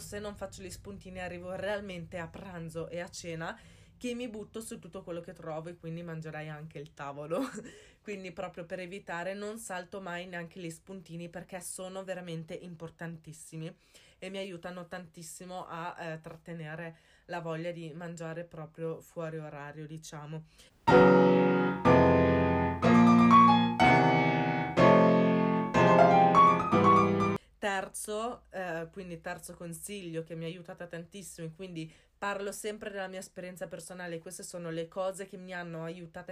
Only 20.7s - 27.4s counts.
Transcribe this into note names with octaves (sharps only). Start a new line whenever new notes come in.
E2 C#3 F#3 B3 A#5
F2 C3 E3 G#3 B3 D6
A#2 F3 A#3 D#6
D6
D6
D6
C#6
G#5
E2 C3 D#3 F#5
C3 F3 A3 C4 D#4 C#5
E2 C3 F3 G#3 C4 C5
C5
F5
G5
C#6
D6
D#6
G#2 E3 G3 B3 D6
C#6
D6
D6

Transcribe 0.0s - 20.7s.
se non faccio gli spuntini arrivo realmente a pranzo e a cena che mi butto su tutto quello che trovo e quindi mangerai anche il tavolo. quindi proprio per evitare non salto mai neanche gli spuntini perché sono veramente importantissimi e mi aiutano tantissimo a eh, trattenere la voglia di mangiare proprio fuori orario, diciamo.